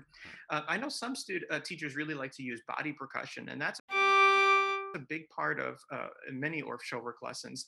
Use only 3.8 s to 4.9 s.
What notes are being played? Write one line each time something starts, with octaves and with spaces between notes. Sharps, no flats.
G4 D6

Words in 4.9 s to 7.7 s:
a big part of uh, many Orff Schulwerk lessons.